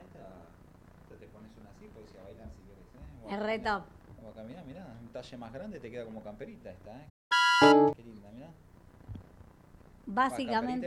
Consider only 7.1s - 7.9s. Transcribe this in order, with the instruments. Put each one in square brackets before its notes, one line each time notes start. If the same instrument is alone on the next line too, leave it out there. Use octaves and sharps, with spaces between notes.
[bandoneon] B5 F6 [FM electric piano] G#6
[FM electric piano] D3 D4 D#4 [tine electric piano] A4 G#5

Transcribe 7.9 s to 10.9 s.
Qué linda, mirá. Básicamente.